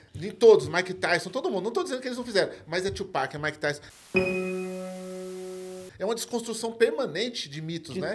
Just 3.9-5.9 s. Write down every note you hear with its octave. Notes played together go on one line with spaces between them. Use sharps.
F#3 D#7